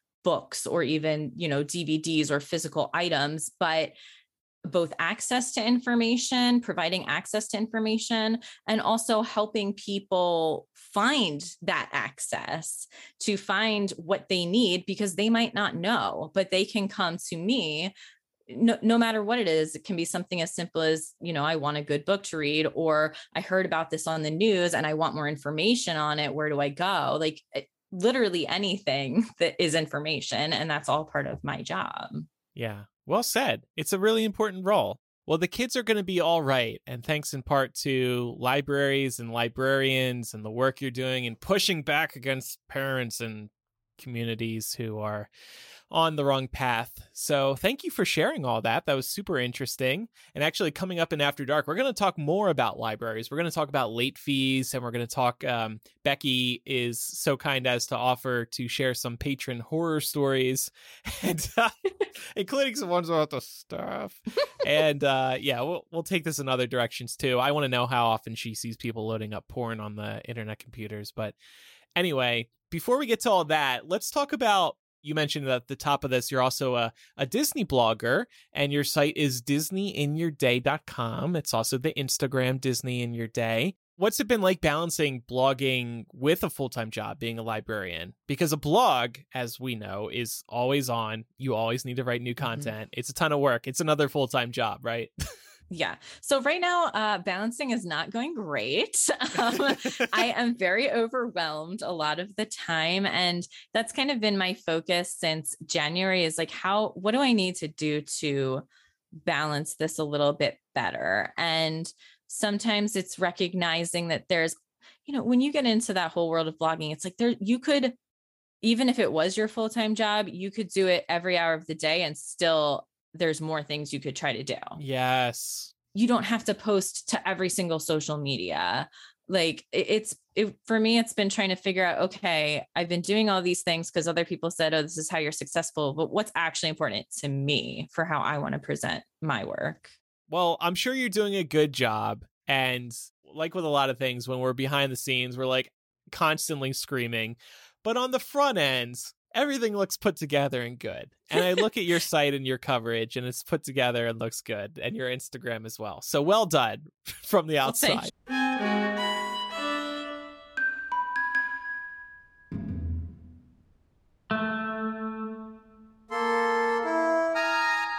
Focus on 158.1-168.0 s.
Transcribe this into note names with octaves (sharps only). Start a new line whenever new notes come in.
C4 G#5
G#3 F#4
B5
D4 E5
G6
B5
G#6
G#6
C#3 A3
E2
A3
A#3 A4 C6
E4
G#5 A#5 D#6 F6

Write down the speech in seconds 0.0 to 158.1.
books or even, you know, DVDs or physical items, but both access to information, providing access to information, and also helping people find that access to find what they need because they might not know, but they can come to me. No, no matter what it is, it can be something as simple as, you know, I want a good book to read, or I heard about this on the news and I want more information on it. Where do I go? Like literally anything that is information. And that's all part of my job. Yeah. Well said. It's a really important role. Well, the kids are going to be all right. And thanks in part to libraries and librarians and the work you're doing and pushing back against parents and communities who are on the wrong path. So thank you for sharing all that. That was super interesting. And actually, coming up in After Dark, we're going to talk more about libraries. We're going to talk about late fees, and we're going to talk. Um, Becky is so kind as to offer to share some patron horror stories, and uh, including some ones about the stuff. and uh, yeah, we'll we'll take this in other directions too. I want to know how often she sees people loading up porn on the internet computers, but. Anyway, before we get to all that, let's talk about you mentioned at the top of this, you're also a, a Disney blogger, and your site is disneyinyourday.com. It's also the Instagram Disney in Your Day. What's it been like balancing blogging with a full time job, being a librarian? Because a blog, as we know, is always on. You always need to write new mm-hmm. content. Mm-hmm. It's a ton of work. It's another full time job, right? Yeah. So right now, uh, balancing is not going great. Um, I am very overwhelmed a lot of the time. And that's kind of been my focus since January is like, how, what do I need to do to balance this a little bit better? And sometimes it's recognizing that there's, you know, when you get into that whole world of blogging, it's like there, you could, even if it was your full time job, you could do it every hour of the day and still there's more things you could try to do. Yes. You don't have to post to every single social media. Like it's it, for me, it's been trying to figure out okay, I've been doing all these things because other people said, oh, this is how you're successful. But what's actually important to me for how I want to present my work? Well, I'm sure you're doing a good job. And like with a lot of things, when we're behind the scenes, we're like constantly screaming. But on the front ends, everything looks put together and good. And I look at your site and your coverage, and it's put together and looks good, and your Instagram as well. So well done from the outside.